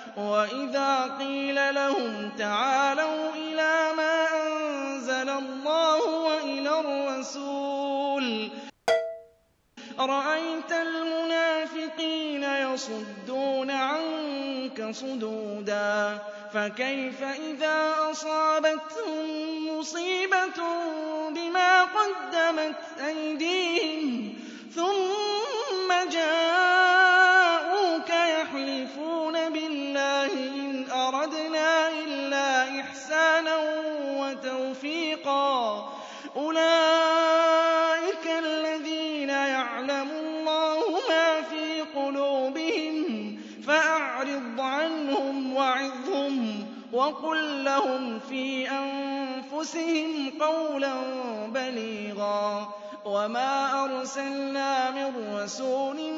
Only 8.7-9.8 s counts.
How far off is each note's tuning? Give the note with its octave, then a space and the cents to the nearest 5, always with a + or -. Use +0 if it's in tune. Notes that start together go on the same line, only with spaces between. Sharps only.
A#4 +0 E5 +0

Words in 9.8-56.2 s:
رَأَيْتَ الْمُنَافِقِينَ يَصُدُّونَ عَنكَ صُدُودًا فَكَيْفَ إِذَا أَصَابَتْهُم مُّصِيبَةٌ بِمَا قَدَّمَتْ أَيْدِيهِمْ ثُمَّ جَاءُوكَ وَتَوْفِيقًا أُولَٰئِكَ الَّذِينَ يَعْلَمُ اللَّهُ مَا فِي قُلُوبِهِمْ فَأَعْرِضْ عَنْهُمْ وَعِظْهُمْ وَقُل لَّهُمْ فِي أَنفُسِهِمْ قَوْلًا بَلِيغًا. وَمَا أَرْسَلْنَا مِن رَّسُولٍ